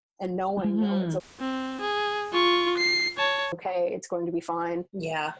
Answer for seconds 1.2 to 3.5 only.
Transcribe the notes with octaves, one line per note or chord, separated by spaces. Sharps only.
C4
G#4
F4 C#6
C7
C#5 A5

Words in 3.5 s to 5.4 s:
okay, it's going to be fine Yeah.